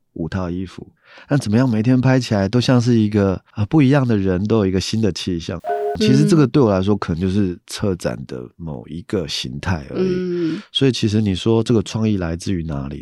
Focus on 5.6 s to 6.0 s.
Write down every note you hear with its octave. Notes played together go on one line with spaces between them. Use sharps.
G#4 D#5 F5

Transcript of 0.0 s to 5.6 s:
五套衣服。那怎么样？每天拍起来都像是一个啊不一样的人，都有一个新的气象。